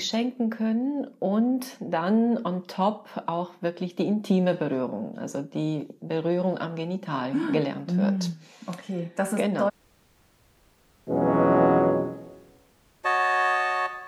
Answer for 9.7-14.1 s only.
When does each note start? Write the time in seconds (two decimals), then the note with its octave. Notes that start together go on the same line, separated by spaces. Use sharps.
11.10 F2 B2 E3 F#3 G#3 C#4
13.05 F#4 C#5 D#5 A5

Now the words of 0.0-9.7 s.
schenken können und dann on top auch wirklich die intime Berührung, also die Berührung am Genital gelernt wird. Mm, okay, das ist genau.